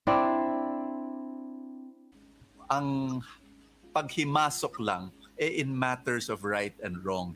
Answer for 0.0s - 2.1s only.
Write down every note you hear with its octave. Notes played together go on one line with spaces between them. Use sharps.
C4 D4 E4 D5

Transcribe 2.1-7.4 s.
ang paghimasok lang eh in matters of right and wrong.